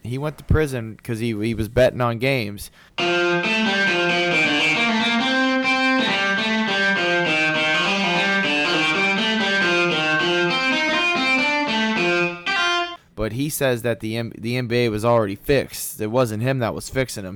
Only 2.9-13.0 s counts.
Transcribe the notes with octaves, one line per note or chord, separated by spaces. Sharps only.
F3
A3
G3
F3
F3
D#3
D3
D#3
A#3
A3
A#3
C4
C4
A3
G3
A3
G3
F3
D#3
D#3
F3
G3
F3
G3
D3
F3
D#3
G3
A3
G3
F3
D#3
F3
C4
D#4
D#4
F4
C4
D4
A3
F3
G4
F4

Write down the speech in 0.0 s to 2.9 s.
He went to prison because he he was betting on games.